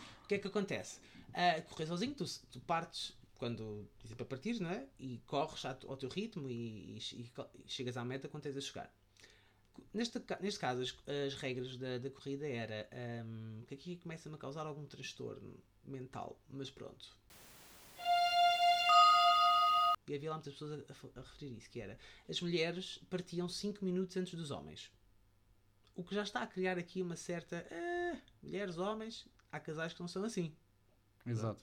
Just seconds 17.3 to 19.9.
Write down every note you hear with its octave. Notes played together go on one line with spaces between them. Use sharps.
F5
D#6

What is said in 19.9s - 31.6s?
E havia lá muitas pessoas a, a a referir isso, que era as mulheres partiam 5 minutos antes dos homens. O que já está a criar aqui uma certa "Ah, mulheres, homens, há casais que não são assim. Exato.